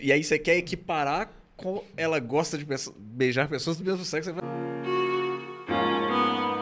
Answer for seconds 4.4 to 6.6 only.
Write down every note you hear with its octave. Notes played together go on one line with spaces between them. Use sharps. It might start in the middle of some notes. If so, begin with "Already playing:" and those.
Already playing: C#3 F3 A#3
F#4
G#2 F3 A#3 C#4 F4
B3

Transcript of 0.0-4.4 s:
E aí você quer equiparar com ela gosta de beijar pessoas do mesmo sexo.